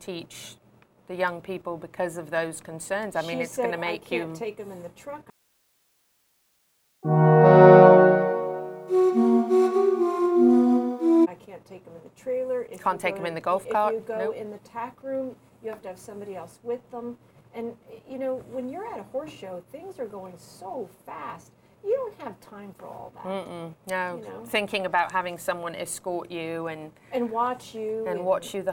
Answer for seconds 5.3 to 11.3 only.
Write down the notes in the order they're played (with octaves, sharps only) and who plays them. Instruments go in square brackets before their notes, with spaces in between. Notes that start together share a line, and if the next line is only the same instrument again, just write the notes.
[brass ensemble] D#3 A#3 F#4
[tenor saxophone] F#3
[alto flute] F#4
A#3
F#4
G4
F4
B3
E4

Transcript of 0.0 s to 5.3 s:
teach the young people because of those concerns? I mean, she it's going to make you. you. I can't take them in the truck.